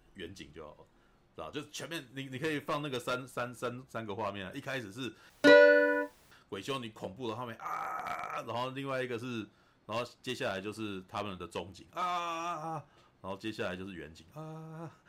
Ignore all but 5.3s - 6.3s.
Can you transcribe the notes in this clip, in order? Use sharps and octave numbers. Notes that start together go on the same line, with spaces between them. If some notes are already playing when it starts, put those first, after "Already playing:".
D4 B4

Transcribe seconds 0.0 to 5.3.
远景就好了，知道？就是前面你你可以放那个三三三三个画面啊，一开始是